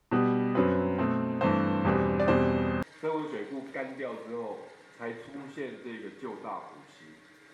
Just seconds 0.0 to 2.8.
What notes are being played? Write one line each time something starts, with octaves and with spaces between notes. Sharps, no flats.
B2 G3 B3
F#2 F#3 C4 B4
B2 A3 C4
G2 E3 A3 C4 C5
E2 B2 G3 C4
D5
E2 B2 G3 C4 C5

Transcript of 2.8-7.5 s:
增文水库干掉之后，才出现这个旧大埔溪，